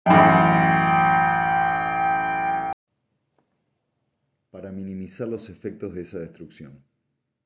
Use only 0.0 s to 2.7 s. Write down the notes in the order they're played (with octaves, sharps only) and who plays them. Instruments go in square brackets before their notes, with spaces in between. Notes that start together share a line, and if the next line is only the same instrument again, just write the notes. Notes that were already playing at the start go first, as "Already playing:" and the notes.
[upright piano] A1 F#2 [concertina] G5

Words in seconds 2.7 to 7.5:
Para minimizar los efectos de esa destrucción.